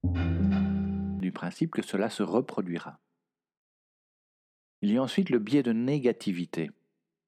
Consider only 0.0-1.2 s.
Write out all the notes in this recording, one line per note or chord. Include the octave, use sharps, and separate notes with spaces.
F2
E3
G3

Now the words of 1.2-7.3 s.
du principe que cela se reproduira. Il y a ensuite le biais de négativité.